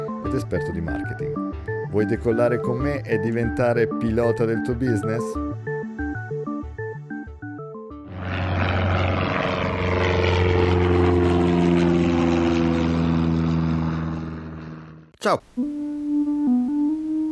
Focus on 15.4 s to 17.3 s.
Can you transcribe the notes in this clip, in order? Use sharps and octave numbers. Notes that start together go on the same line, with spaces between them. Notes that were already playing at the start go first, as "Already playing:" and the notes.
B3
D4
D4
B3
D4
D#4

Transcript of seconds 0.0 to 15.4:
ed esperto di marketing. Vuoi decollare con me e diventare pilota del tuo business? Ciao